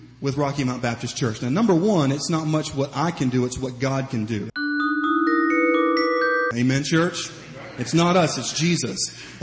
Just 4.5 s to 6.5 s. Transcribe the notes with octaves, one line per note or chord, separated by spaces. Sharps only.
D4 F#6
D#4 D#6
E4 D#6
A#4 A#6
B4 C#7
A#4 D6
B4 B6
G6